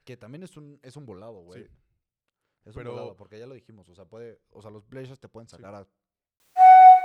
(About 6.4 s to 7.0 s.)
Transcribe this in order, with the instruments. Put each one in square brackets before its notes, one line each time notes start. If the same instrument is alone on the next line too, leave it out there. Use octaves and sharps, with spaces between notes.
[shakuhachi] F#5